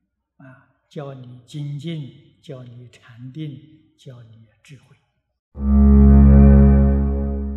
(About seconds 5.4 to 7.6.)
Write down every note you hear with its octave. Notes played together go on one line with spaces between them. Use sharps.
C#2 C#3